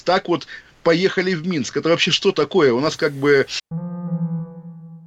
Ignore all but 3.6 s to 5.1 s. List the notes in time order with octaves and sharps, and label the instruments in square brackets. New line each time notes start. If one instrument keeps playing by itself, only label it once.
[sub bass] E3
F3
E3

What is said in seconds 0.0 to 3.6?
так вот поехали в Минск? Это вообще что такое? У нас как бы